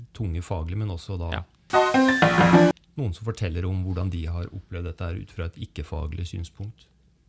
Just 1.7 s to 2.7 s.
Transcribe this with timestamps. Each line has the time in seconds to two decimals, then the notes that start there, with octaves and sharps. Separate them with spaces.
1.73 F#4 D#5 A5 C6
1.94 C4
2.08 A6
2.22 A#1
2.38 A#1 F2
2.53 E3 F3 D4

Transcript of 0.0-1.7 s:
tunge faglige, men også da ja.